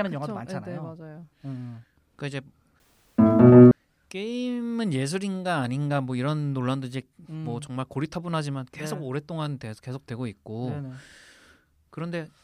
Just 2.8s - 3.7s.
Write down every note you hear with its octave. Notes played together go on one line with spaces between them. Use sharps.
A2
B2
B2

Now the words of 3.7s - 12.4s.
게임은 예술인가 아닌가 뭐 이런 논란도 이제 음. 뭐 정말 고리타분하지만 계속 네. 오랫동안 돼- 계속 되고 있고 네네. 그런데